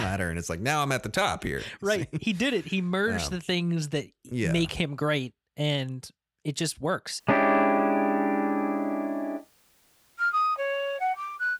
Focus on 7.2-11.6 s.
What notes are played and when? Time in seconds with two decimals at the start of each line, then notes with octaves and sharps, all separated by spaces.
7.29 G#3 C#4 D4 E4 G4
10.18 F6
10.32 D#6
10.57 C#5
11.00 F#5
11.16 D6
11.39 F#6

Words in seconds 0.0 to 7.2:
ladder and it's like now i'm at the top here right. he did it. He merged Um, the things that yeah. make him great, and it just works.